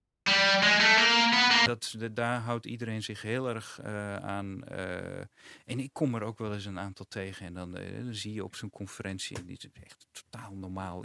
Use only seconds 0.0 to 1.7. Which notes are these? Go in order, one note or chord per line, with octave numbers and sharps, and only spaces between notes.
G3
G#3
A3
A#3
B3
A#3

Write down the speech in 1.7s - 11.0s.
dat, de- daar houdt iedereen zich heel erg eh, aan. eh, en ik kom er ook wel eens een aantal tegen. En dan, eh, dan zie je op zo'n conferentie, en dit is echt totaal normaal.